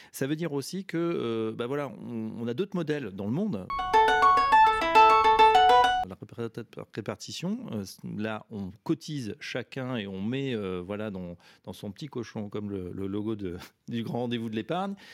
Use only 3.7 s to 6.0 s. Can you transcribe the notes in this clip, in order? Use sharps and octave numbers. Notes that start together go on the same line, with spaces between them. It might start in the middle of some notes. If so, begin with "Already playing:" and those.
Already playing: C#6
F#5
A4
F#5
C#6
C#5
A5
A4
E4
A4
C#6
A4
A4
F#5
B4
F#5